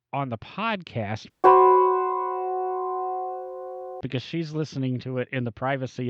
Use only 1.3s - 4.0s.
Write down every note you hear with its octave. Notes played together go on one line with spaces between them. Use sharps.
F#4 C5 B5